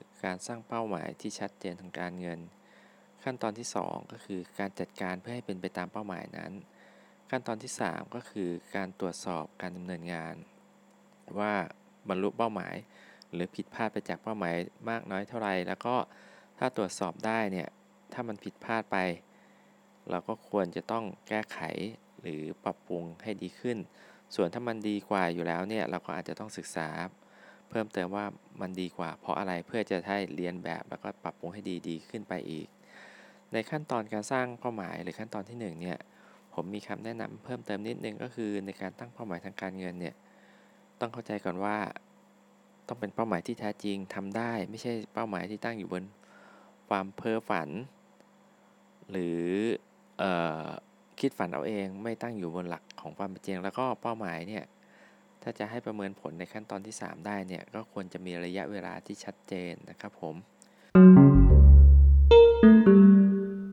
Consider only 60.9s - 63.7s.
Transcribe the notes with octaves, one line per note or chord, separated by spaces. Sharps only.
F#3
C#3
G1
C#2
A#4
A3
G3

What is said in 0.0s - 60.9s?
การสร้างเป้าหมายที่ชัดเจนทางการเงิน ขั้นตอนที่ 2 ก็คือการจัดการเพื่อให้เป็นไปตามเป้าหมายนั้น ขั้นตอนที่ 3 ก็คือการตรวจสอบการดำเนินงาน ว่าบรรลุเป้าหมายหรือผิดพลาดไปจากเป้าหมายมากน้อยเท่าไรแล้วก็ถ้าตรวจสอบได้เนี่ยถ้ามันผิดพลาดไปเราก็ควรจะต้องแก้ไขหรือปรับปรุงให้ดีขึ้นส่วนถ้ามันดีกว่าอยู่แล้วเนี่ยเราก็อาจจะต้องศึกษาเพิ่มเติมว่ามันดีกว่า เพราะอะไรเพื่อจะให้เรียนแบบแล้วก็ปรับปรุงให้ดีดีขึ้นไปอีก ในขั้นตอนการสร้างเป้าหมายหรือขั้นตอนที่1เนี่ย ผมมีคำแนะนำเพิ่มเติมนิดนึงก็คือในการตั้งเป้าหมายทางการเงินเนี่ยต้องเข้าใจก่อนว่าต้องเป็นเป้าหมายที่แท้จริงทำได้ ไม่ใช่เป้าหมายที่ตั้งอยู่บนความเพ้อฝันหรือคิดฝันเอาเองไม่ตั้งอยู่บนหลักของความเป็นจริงแล้วก็เป้าหมายเนี่ย ถ้าจะให้ประเมินผลในขั้นตอนที่ 3 ได้เนี่ยก็ควรจะมีระยะเวลาที่ชัดเจนนะครับผม